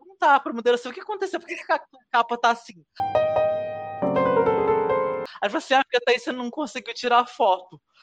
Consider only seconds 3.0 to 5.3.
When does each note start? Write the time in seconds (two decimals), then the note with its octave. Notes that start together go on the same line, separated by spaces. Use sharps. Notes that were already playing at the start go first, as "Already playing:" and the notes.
Already playing: G#2 G5
3.15 D#5
3.36 D#5
4.02 C#3 F#3 A3 C4 D5
4.16 C5
4.25 B4
4.36 A#4
4.46 A4
4.58 G#4
4.68 A4
4.89 C5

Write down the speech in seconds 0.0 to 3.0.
perguntar pra moderação o que aconteceu, por que a capa tá assim?